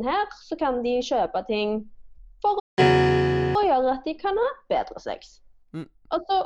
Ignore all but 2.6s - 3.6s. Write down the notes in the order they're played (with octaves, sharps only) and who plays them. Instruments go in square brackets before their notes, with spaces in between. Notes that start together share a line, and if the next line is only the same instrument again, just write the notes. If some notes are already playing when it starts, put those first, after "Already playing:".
[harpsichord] E2 C#3 F#3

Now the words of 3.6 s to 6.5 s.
å gjøre at de kan ha bedre sex. Mm. Altså,